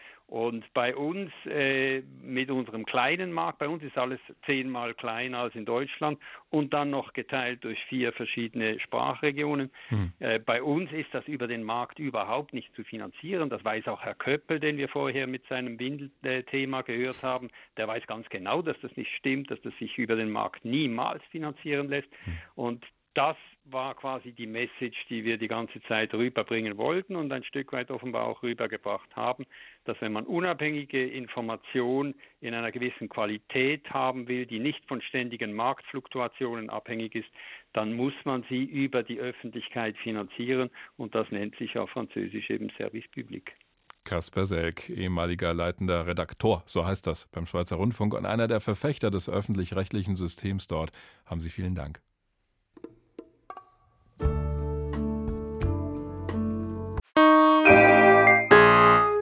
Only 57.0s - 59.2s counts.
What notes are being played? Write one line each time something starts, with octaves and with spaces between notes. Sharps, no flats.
D#4 C#6
A1 G4 F5 D7 D#7
C7
A#1 G#4 C6 D#6 G#6